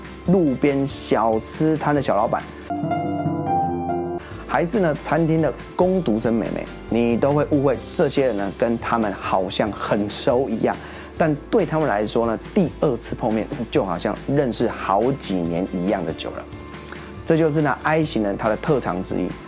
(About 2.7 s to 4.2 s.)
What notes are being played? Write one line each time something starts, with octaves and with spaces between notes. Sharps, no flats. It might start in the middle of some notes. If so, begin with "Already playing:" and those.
Already playing: G2 F3 F5
E3 E5
F5
G2
F5
E3
F2 G5
F2
F3 F5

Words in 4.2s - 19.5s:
还是呢餐厅的工读生妹妹，你都会误会这些人呢跟他们好像很熟一样，但对他们来说呢，第二次碰面就好像认识好几年一样的久了。这就是呢 I 型人他的特长之一，